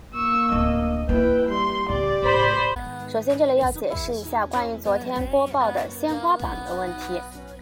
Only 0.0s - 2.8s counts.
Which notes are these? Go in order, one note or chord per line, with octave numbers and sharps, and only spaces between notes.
A#3 C#6 E6
D1 D4 D#5
A#3 E4 B4 G5
G3 C6
A2 C#3 G4 D5
A2 C5 B5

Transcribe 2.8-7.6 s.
首先，这里要解释一下关于昨天播报的鲜花榜的问题。